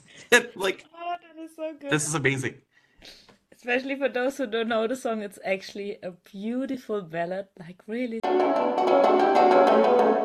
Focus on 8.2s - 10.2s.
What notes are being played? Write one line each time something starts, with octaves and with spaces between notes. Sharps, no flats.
D4 F#4
C#4 E4
B3 D4
F#4
C#4 E4
D4 F#4
E4 G4
D4 F#4
C#4 E4
A3 C#4
B3
A3 C#4